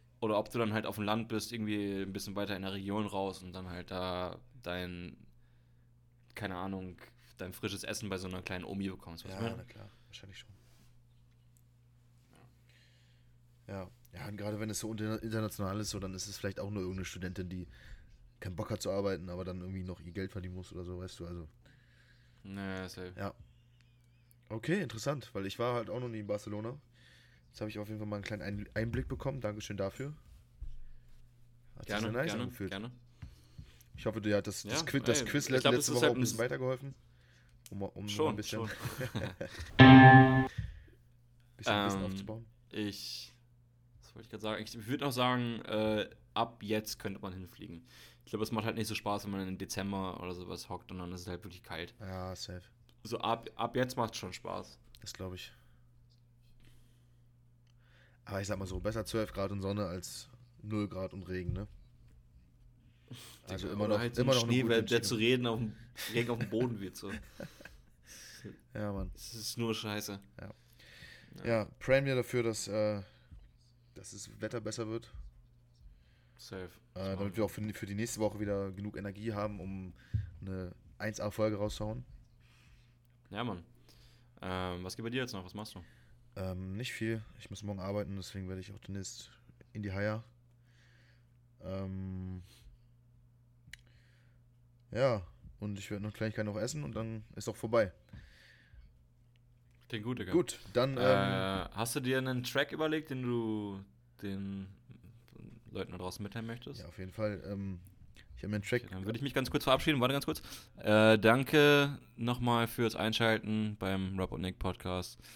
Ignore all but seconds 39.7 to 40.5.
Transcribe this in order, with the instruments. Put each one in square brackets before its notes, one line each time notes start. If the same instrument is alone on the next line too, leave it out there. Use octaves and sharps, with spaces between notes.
[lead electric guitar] C3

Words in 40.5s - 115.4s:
bisschen Wissen Ähm, aufzubauen. Ich, was wollte ich gerade sagen? Ich würde noch sagen, äh, ab jetzt könnte man hinfliegen. Ich glaube, es macht halt nicht so Spaß, wenn man im Dezember oder sowas hockt und dann ist es halt wirklich kalt. Ja, safe. So ab, ab jetzt macht es schon Spaß. Das glaube ich. Aber ich sag mal so, besser 12 Grad und Sonne als 0 Grad und Regen, ne? Also immer noch, halt so immer noch Schnee, gute der, zu reden auf dem Regen auf dem Boden wird. So. Ja, Mann. Es ist nur Scheiße. Ja, prayen wir dafür, dass, äh, dass das Wetter besser wird. Safe. Äh, damit wir auch für, für die nächste Woche wieder genug Energie haben, um eine 1A-Folge rauszuhauen. Ja, Mann. Ähm, was geht bei dir jetzt noch? Was machst du? Ähm, nicht viel. Ich muss morgen arbeiten, deswegen werde ich auch demnächst in die Haier. Ähm, Ja, und ich werde noch Kleinigkeit noch essen und dann ist auch vorbei. Klingt gut, Digga. Gut, dann. Äh, Ähm, hast du dir einen Track überlegt, den du den Leuten da draußen mitteilen möchtest? ja, auf jeden Fall. Ähm, ich habe mir einen Track. Okay, dann würde ich mich ganz kurz verabschieden. Warte ganz kurz. Äh, danke nochmal fürs Einschalten beim Rob und Nick Podcast.